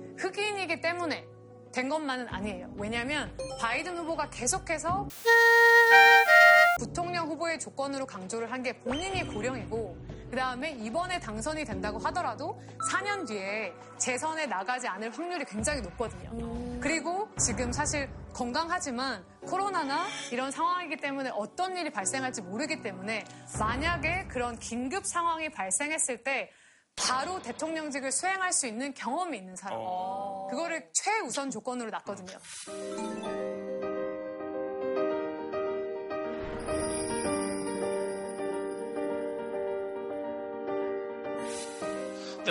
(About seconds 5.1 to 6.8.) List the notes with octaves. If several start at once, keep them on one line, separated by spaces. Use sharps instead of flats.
A#4
G5
D#5 F5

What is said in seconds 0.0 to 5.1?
흑인이기 때문에 된 것만은 아니에요. 왜냐하면 바이든 후보가 계속해서